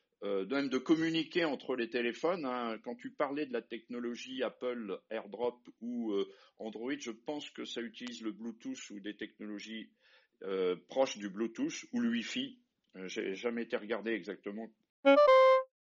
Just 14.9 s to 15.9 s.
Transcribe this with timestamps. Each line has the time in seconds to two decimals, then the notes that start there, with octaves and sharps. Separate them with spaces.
15.06 C#4
15.17 D5
15.27 C5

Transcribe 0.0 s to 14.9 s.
euh, même de communiquer entre les téléphones. Hein. Quand tu parlais de la technologie Apple AirDrop ou euh, Android, je pense que ça utilise le Bluetooth ou des technologies euh, proches du Bluetooth ou le Wi-Fi. J'ai jamais été regardé exactement